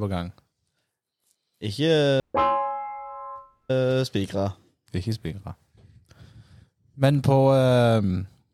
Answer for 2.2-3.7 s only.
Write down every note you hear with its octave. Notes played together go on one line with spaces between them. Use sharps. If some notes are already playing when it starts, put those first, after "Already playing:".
C#5 G#5 C6 E6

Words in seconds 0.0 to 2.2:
er på gang? ikke